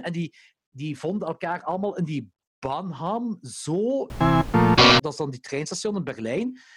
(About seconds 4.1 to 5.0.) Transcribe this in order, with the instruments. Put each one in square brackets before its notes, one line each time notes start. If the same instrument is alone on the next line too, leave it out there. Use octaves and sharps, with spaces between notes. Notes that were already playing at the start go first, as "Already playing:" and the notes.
[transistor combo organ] C3 E3 G#5
A#2 F3 A3
[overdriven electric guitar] B2 A#3 [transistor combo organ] C#4 B4 D5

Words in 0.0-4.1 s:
En die, die vonden elkaar allemaal in die Banham Zo.